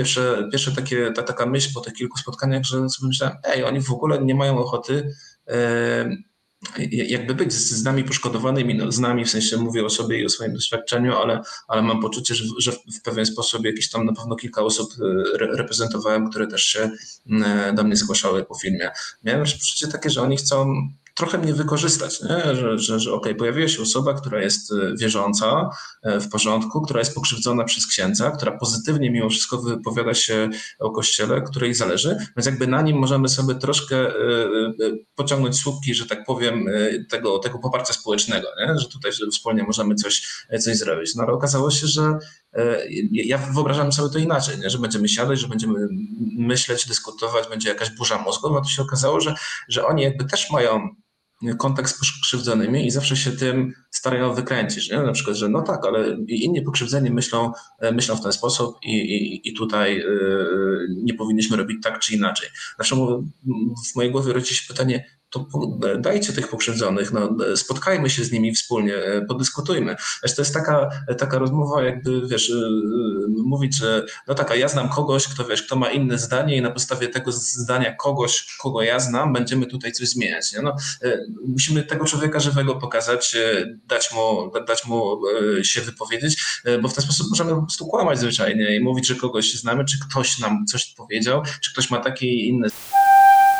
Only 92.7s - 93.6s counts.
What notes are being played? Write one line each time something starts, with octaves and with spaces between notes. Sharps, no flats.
G5